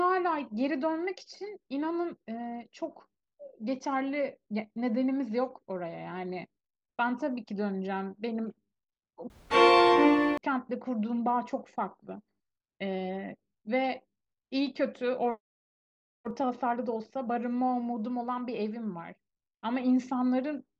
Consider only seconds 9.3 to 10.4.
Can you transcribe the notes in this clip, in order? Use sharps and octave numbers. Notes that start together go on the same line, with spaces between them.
F4 A#4 C5 A5 C#6
D4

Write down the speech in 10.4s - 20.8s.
kentle kurduğum bağ çok farklı. E, ve iyi kötü or- orta hasarlı da olsa barınma umudum olan bir evim var. Ama insanların